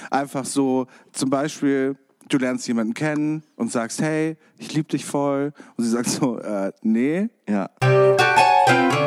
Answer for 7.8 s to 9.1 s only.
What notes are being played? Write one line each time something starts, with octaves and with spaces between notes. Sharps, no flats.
C3 G3 G4
F#4 G4 A4
C#5 F#5 G#5 A5
C4 F4 B4 G5
D3 C#4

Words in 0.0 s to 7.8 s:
Einfach so zum Beispiel du lernst jemanden kennen und sagst, hey, ich liebe dich voll. Und sie sagt so, äh, nee, Ja.